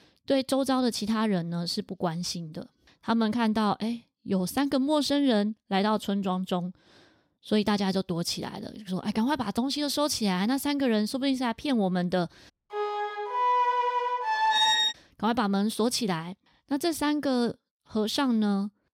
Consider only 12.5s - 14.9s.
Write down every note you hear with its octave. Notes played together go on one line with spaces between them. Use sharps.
G#4
B4
A5
A#6